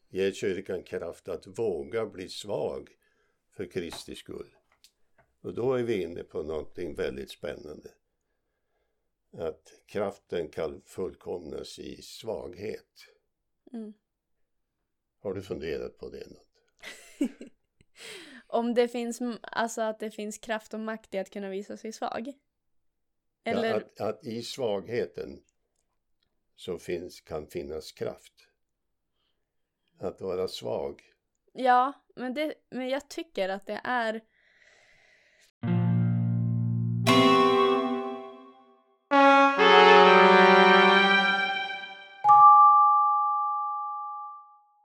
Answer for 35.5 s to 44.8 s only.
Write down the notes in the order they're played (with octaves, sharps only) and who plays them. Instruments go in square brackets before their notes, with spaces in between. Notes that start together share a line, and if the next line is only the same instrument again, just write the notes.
[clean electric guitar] A#2 F3
[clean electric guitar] B3 [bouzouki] C4 E5 [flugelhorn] G4 [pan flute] C#6
[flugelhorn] C#4
[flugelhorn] F#3 [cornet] G#4 [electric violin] A4
[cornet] G3 [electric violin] G5
[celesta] G#5 D6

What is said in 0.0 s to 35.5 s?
Ger kyrkan kraft att våga bli svag för Kristi skull. Och då är vi inne på någonting väldigt spännande. Att kraften kan fullkomnas i svaghet. Mm. Har du funderat på det något? Om det finns, alltså att det finns kraft och makt i att kunna visa sig svag. Eller, Ja, att, att i svagheten så finns, kan finnas kraft. Att vara svag. ja, men, det, men jag tycker att det är...